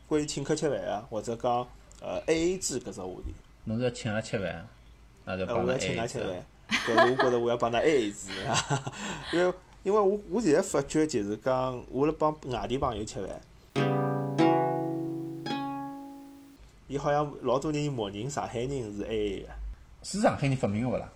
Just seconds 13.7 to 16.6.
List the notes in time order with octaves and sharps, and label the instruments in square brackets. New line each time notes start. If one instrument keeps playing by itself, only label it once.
[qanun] C#3 G3 B3
E3 F#4 A#4
C#4 G#5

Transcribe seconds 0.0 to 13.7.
关于请客吃饭啊，或者讲 呃 A A 制搿只话题。侬是要请阿拉吃饭，那就呃，帮侬我要请 A 㑚吃制饭。搿是我觉着我要帮㑚 A A 制啊，因为因为我我现在发觉就是讲，我辣帮外地朋友吃饭，